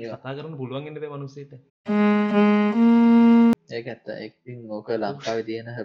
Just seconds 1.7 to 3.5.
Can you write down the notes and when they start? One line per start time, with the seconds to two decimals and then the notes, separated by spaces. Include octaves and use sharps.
1.88 G#3
2.33 G#3
2.77 A#3